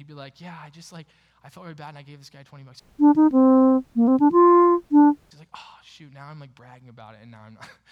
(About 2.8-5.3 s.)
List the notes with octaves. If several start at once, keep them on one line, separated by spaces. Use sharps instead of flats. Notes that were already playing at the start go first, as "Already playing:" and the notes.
D4
D#4
C4
A#3
C4
D4
F4
D4